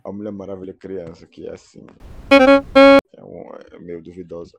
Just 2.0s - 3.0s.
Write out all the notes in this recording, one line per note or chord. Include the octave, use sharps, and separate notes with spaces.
C#4
C4
C#4
C#4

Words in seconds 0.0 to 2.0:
A Mulher Maravilha criança, que é assim,